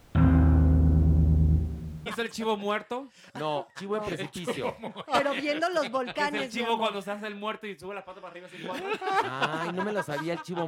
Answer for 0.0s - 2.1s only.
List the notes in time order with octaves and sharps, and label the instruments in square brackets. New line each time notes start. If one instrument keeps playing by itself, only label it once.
[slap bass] A1 D#2 E3 C4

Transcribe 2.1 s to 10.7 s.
¿Hizo el chivo muerto? No, chivo en precipicio. Pero viendo los Es volcanes. el mi chivo cuando se hace el muerto y sube la pata para arriba cuatro. Ay, no me lo sabía el chivo